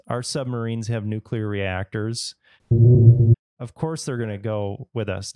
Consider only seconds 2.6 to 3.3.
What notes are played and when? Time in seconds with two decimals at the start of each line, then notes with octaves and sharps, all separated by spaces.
2.71 A#2
2.84 B2
2.95 A#2
3.19 A#2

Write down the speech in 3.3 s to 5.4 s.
Of course, they're going to go with us.